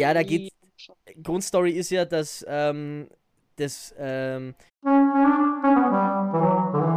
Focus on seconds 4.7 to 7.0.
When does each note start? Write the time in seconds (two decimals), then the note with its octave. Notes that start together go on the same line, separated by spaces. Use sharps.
4.85 C#4
5.14 C#4
5.24 D4
5.64 C#4
5.76 B3
5.89 G3
6.33 E3
6.41 F#3
6.73 D3
6.80 E3